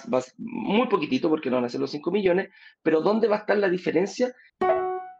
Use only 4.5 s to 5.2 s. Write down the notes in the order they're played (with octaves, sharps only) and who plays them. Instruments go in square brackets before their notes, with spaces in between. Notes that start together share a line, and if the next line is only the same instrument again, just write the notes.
[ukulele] F#4 [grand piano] F#5
[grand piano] E5
F#5